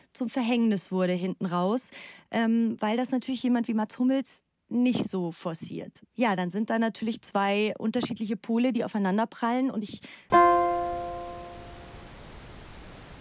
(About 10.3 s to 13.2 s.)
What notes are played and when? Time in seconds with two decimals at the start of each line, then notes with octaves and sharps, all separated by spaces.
10.32 F4 C5